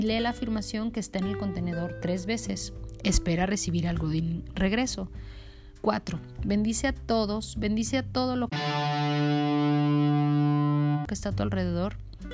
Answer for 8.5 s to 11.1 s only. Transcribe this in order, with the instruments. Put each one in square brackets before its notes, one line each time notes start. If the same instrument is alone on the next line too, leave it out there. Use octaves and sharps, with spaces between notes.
[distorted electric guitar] D3 A5